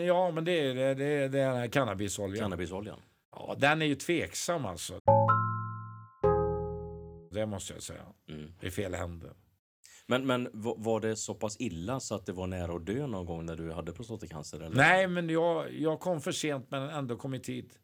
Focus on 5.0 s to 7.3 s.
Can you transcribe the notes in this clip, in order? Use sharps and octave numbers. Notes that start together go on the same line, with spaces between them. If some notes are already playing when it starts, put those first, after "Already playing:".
A2 F3 C#5 G#5 A5
C6 E6 F6
D#1 E3 G#4 C5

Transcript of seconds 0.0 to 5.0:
Ja, men det är det, det, det är den här cannabisoljan. Cannabisoljan. Ja, den är ju tveksam alltså.